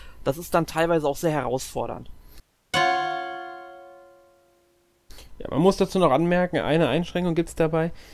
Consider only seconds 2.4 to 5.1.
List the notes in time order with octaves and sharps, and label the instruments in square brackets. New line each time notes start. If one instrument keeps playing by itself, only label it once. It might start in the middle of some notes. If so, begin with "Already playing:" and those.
[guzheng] F4 C#5 F#5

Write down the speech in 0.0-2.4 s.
das ist dann teilweise auch sehr herausfordernd.